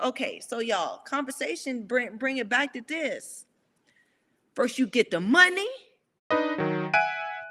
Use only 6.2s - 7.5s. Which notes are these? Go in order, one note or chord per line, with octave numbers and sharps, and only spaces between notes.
D4 D#4 B4 D#5
D#3 F#3
E5 F#5 G#5 F#6 D7 D#7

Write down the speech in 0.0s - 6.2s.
Okay, so y'all, conversation bring bring it back to this. First, you get the money,